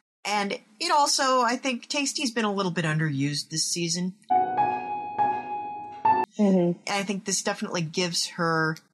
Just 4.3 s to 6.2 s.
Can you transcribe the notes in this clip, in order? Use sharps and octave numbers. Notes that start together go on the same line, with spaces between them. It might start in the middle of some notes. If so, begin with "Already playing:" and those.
Already playing: F#5 G#5
G#5
G#5
A5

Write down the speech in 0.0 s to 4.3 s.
and it also, I think, Tasty's been a little bit underused this season.